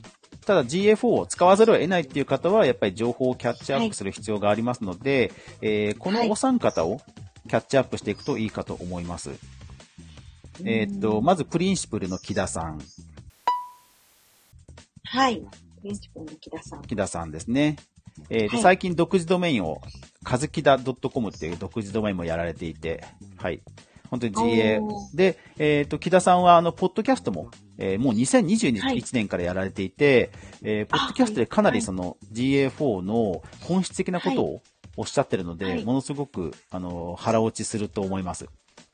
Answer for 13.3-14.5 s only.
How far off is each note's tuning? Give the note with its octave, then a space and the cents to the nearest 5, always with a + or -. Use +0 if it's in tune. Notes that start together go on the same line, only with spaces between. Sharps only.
B5 +0